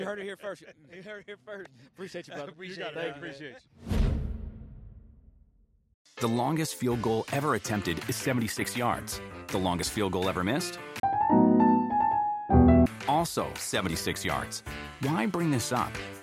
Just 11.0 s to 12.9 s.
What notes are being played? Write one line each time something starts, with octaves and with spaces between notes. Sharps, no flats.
G5
G#5
A5
A2 F#3 B3 D#4 A#5
A5
G#5
A5
G#5
E2 B2 G3 G5
E5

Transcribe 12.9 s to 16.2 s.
Also 76 yards. Why bring this up?